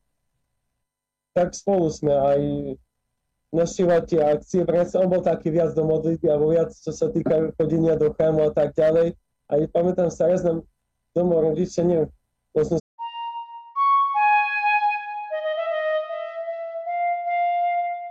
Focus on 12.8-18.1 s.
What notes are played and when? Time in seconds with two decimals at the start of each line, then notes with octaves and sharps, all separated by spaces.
12.99 A#5
13.76 C#6
14.14 G#5
15.31 D#5
15.43 D#5
15.57 E5
15.70 D#5
16.08 E5
16.47 E5
16.86 F5
17.25 F5